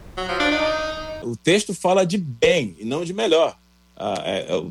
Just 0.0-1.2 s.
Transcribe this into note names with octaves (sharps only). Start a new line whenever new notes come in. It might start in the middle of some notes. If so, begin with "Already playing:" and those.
F#3
F3
D4
D#4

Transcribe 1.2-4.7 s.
o texto fala de bem e não de melhor. Ah, é, é